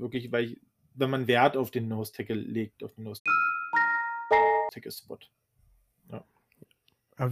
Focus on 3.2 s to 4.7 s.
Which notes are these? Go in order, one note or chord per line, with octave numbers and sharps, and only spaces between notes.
E6 F6 D#7
A#5 F6 A#6
A4 D#5 G#5 A#5 A#6 C7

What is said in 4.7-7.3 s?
Tackle Spot. Aber